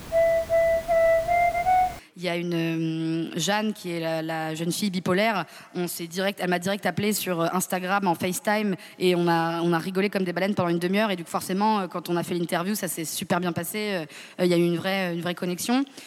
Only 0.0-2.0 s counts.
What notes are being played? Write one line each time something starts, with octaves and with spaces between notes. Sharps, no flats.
E5
E5
F5
E5
F5
F5
F#5